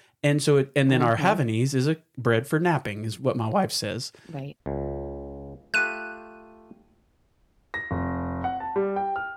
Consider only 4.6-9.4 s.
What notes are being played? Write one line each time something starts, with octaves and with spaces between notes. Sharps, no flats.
C#2
A3 F4 G4 F#6 D#7
A#6
F1
F#5
A5
G3
G5
F6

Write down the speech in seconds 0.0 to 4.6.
and so it, and then our Mm-hmm. Havanese is a bred for napping is what my wife says Right.